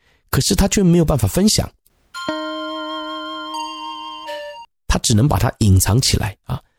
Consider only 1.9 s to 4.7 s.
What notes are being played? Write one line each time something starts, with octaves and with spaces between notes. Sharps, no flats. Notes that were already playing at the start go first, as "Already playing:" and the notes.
C6 F6
D#4
A#5
D5